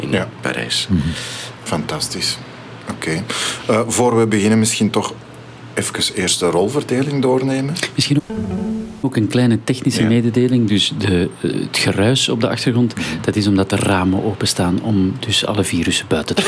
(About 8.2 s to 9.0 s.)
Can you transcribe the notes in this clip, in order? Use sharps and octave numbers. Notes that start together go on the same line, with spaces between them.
A3
F#2
G2
F#3
A3